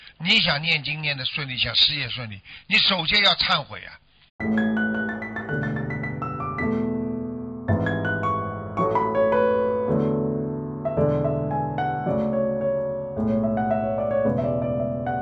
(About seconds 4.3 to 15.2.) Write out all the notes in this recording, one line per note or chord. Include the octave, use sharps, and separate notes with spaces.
A1 A2 G#3 B6
G#6
F#6
F#6
A6
B6
A6
E1 D2 D3 F#6
A6
A6
B6
B6
E6
D6
E2 B2 A3 B6
G#1 G#2 E3 G#3 A6
G#6
F#6
C#6
A1 A2 F#3 A3 C#6
B5
C#5
B4
E2 D3 F#3 A3
E5
E1 E2 D3 G#3 D5
E5
G#5
F#5
D2 C#3 F#3 D5
C#5
C#5
B1 A2 G#3
C#5
E5
F#5
E5
C#5
D5
C#5
E1 E2 C#3 G#3 B4
E5
D5
D5
E5
F#5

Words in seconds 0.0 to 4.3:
你想念经念的顺利，想事业顺利，你首先要忏悔啊！